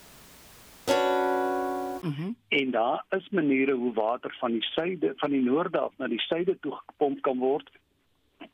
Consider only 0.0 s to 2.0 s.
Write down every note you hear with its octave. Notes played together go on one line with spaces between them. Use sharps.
B3 C#4 D4 F#4 B4